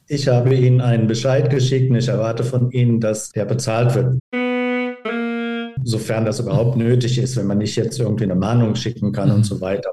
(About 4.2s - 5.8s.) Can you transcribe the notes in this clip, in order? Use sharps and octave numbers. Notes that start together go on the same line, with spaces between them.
B3
A3
A#3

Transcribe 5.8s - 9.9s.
sofern das überhaupt nötig ist, wenn man nicht jetzt irgendwie eine Mahnung schicken kann mhm. und so weiter.